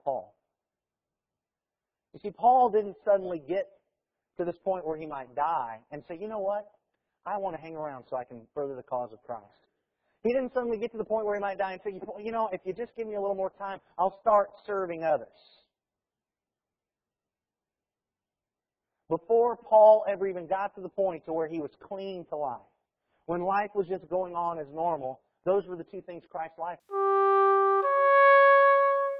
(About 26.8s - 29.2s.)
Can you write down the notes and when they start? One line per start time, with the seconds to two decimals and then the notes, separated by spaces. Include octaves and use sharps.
26.92 G4
27.83 C#5